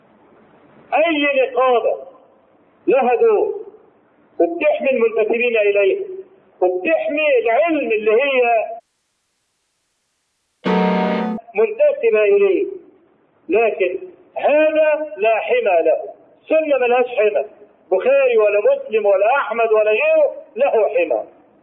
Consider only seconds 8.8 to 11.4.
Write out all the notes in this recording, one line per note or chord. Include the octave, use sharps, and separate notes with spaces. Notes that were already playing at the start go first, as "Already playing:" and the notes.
F#3 G3 A3 B3 D#4 A#4 B4 D#5